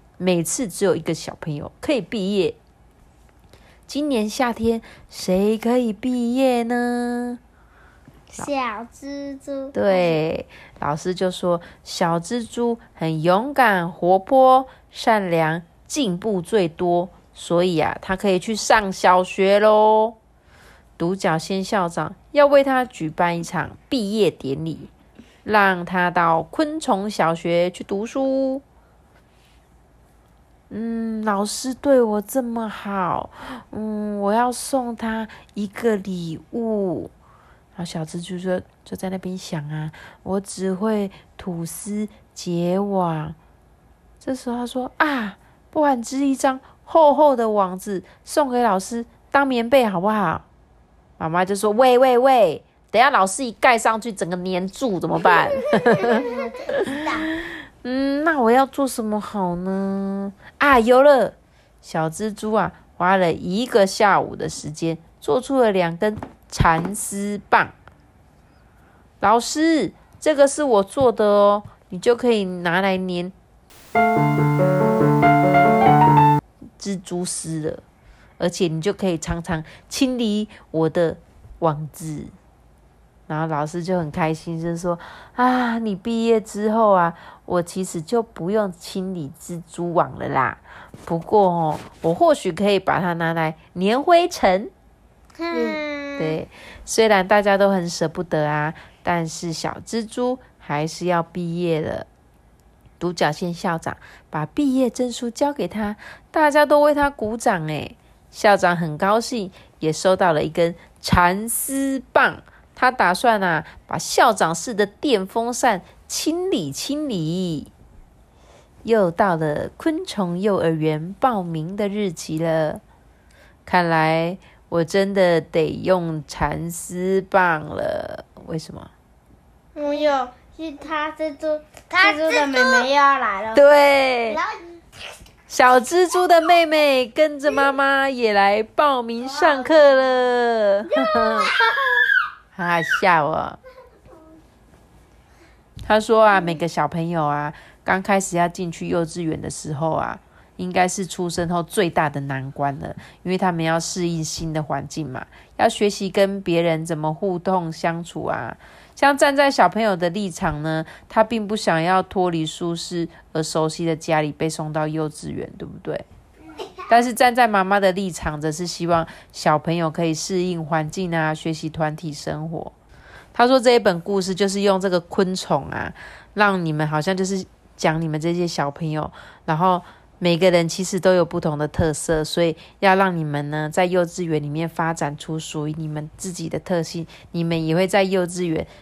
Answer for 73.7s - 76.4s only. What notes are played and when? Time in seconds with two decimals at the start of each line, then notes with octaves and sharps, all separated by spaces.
73.95 A3 F5
74.16 D3
74.38 D3
74.59 F#3
74.80 A3
75.00 D3
75.22 D3 F5
75.43 F#3
75.54 F5
75.65 A3
75.81 G5
75.86 D3 F#5
76.01 A#5
76.07 D3
76.17 A5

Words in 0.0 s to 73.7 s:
每次只有一个小朋友可以毕业。今年夏天谁可以毕业呢？小蜘蛛。对，老师就说小蜘蛛很勇敢、活泼、善良，进步最多，所以啊，他可以去上小学喽。独角仙校长要为他举办一场毕业典礼，让他到昆虫小学去读书。嗯，老师对我这么好，嗯，我要送他一个礼物。然后小蜘蛛就就在那边想啊，我只会吐丝结网。这时候他说啊，不然织一张厚厚的网子送给老师当棉被好不好？妈妈就说喂喂喂，等下老师一盖上去，整个粘住怎么办？嗯，那我要做什么好呢？啊，有了！小蜘蛛啊，花了一个下午的时间，做出了两根蚕丝棒。老师，这个是我做的哦，你就可以拿来粘